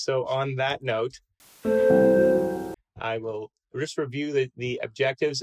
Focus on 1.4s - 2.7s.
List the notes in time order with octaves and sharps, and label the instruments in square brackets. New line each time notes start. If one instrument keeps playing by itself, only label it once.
[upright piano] A3 [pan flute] C5
[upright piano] C2
F#3